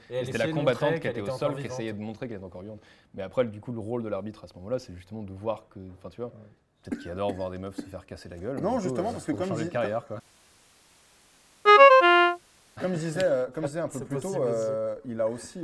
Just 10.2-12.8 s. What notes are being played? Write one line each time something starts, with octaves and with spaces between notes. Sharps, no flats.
G#4
C#5
C5
F4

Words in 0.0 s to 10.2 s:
Et Et C'était la combattante qui était au sol, qui essayait de montrer qu'elle était encore vivante. Mais après, du coup, le rôle de l'arbitre à ce moment-là, c'est justement de voir que. Enfin, tu vois, peut-être qu'il adore voir des meufs se faire casser la gueule. Non, coup, justement, parce que comme dis- carrière, quoi.